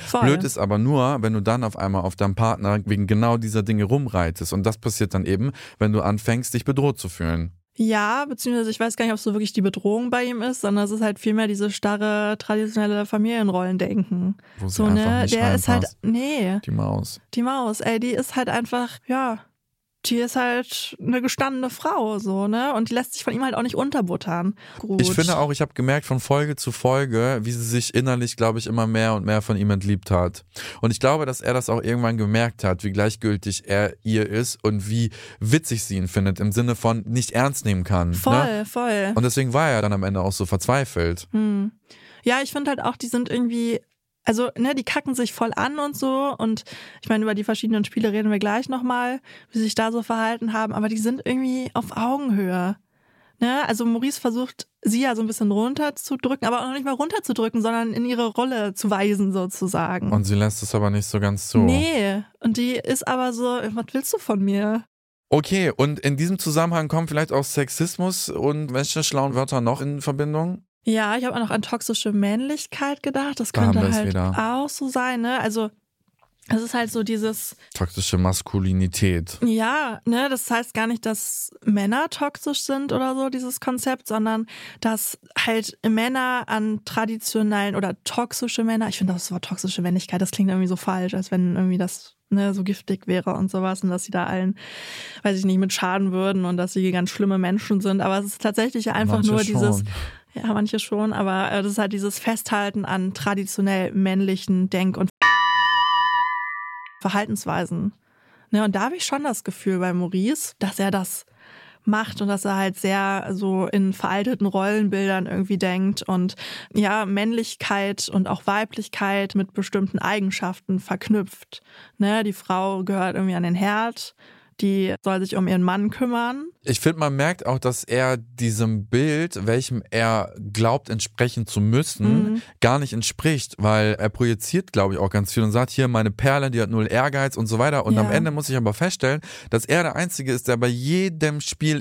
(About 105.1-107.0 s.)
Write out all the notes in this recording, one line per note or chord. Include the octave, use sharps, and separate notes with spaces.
B5 D6 A6 A#6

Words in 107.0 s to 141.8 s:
Verhaltensweisen. Ne, und da habe ich schon das Gefühl bei Maurice, dass er das macht und dass er halt sehr so in veralteten Rollenbildern irgendwie denkt und ja, Männlichkeit und auch Weiblichkeit mit bestimmten Eigenschaften verknüpft. Ne, die Frau gehört irgendwie an den Herd, die soll sich um ihren Mann kümmern. Ich finde, man merkt auch, dass er diesem Bild, welchem er glaubt, entsprechen zu müssen, Mhm. gar nicht entspricht, weil er projiziert, glaube ich, auch ganz viel und sagt, hier meine Perle, die hat null Ehrgeiz und so weiter. Und Ja. am Ende muss ich aber feststellen, dass er der Einzige ist, der bei jedem Spiel